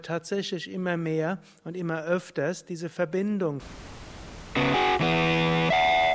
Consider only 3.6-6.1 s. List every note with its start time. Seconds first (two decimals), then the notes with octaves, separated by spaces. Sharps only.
4.56 C#3 B3
4.74 F#4 G#4
5.00 E3 B3
5.70 E5 F#5